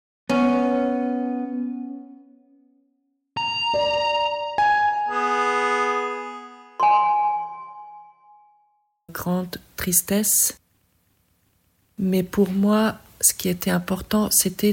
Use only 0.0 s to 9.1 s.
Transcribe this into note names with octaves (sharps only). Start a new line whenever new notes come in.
B3 C#4
A#5
D5
G#5
B3 G#4
G#5 C6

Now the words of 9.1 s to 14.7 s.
grande tristesse, mais pour moi, ce qui était important, c'était